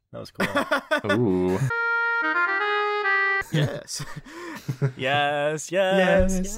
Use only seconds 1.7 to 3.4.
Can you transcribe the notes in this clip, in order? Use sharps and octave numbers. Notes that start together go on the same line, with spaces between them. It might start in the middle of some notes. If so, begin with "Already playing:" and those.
Already playing: A#4
D#4
F4
G4
G#4
G4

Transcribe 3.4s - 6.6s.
yes. yes, yes, Yes.